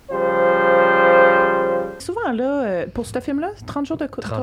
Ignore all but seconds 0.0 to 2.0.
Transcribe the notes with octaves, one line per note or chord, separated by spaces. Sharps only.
C#3 F3 G3 C5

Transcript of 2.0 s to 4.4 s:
souvent là, euh, pour ce film-là, 30 jours de co- 30